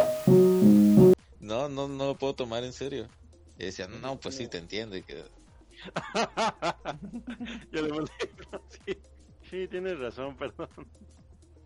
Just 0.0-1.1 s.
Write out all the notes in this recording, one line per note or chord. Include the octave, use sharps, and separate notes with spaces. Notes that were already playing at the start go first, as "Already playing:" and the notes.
Already playing: D#5
F#3
G#2
F#3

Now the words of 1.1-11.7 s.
no, no, no lo puedo tomar en serio. Y decía, no, pues sí, te entiendo. Y que, Yo le volví, sí, sí, tienes razón, perdón.